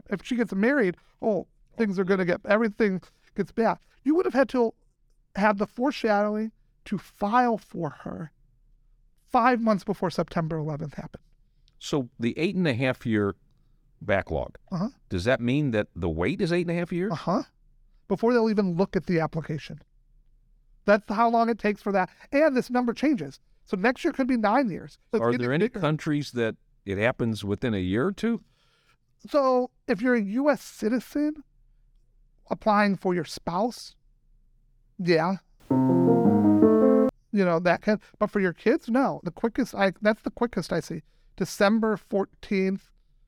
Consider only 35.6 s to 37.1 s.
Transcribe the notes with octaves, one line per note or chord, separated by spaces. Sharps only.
C3
F3
A#3
G#2
D#4
A3
C4